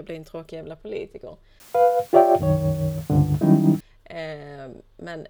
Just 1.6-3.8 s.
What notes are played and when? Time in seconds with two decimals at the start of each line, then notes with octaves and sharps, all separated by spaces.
1.75 B4 F5
2.13 F4 G4 C#5 D5 E5 G5
2.39 C2 F#2 D#3 C#5
3.10 C#2 G2 D3
3.41 D#3 F#3 G3 C#4 D#4 E4